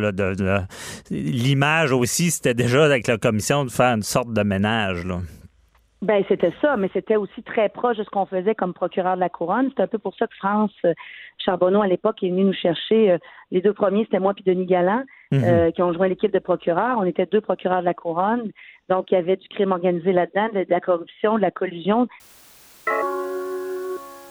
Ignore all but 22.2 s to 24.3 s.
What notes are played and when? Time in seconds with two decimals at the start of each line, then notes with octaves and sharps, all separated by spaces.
22.87 C#4 F4 A4 D#5 E5
23.03 F#4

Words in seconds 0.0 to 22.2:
Là, de, de- L'image aussi, c'était déjà avec la commission de faire une sorte de ménage. Là. Ben, c'était ça, mais c'était aussi très proche de ce qu'on faisait comme procureur de la couronne. C'est un peu pour ça que France euh, Charbonneau, à l'époque, est venu nous chercher. les deux premiers, c'était moi puis Denis Galland, Mhm. euh, qui ont joint l'équipe de procureurs. On était deux procureurs de la couronne. Donc, il y avait du crime organisé là-dedans, de, de la corruption, de la collusion,